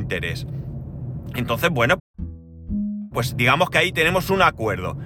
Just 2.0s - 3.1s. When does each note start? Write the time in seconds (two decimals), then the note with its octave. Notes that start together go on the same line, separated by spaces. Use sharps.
2.18 E2
2.69 G#3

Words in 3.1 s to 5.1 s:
pues digamos que ahí tenemos un acuerdo.